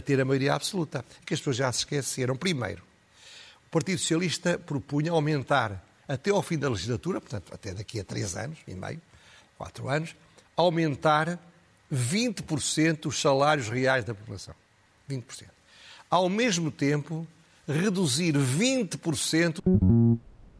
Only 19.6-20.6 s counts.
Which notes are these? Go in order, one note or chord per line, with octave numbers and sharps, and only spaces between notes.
F#3
G#2
F#2
A#2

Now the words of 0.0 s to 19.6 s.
ter a maioria absoluta, que as pessoas já se esqueceram. Primeiro, o Partido Socialista propunha aumentar até ao fim da legislatura, portanto, até daqui a três anos e meio, quatro anos, aumentar 20% os salários reais da população. 20%. Ao mesmo tempo, reduzir 20%